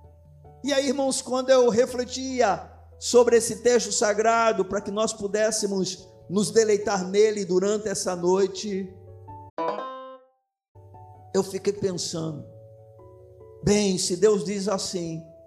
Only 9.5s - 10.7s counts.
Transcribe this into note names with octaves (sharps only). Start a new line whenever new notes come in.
E3
G#3
C4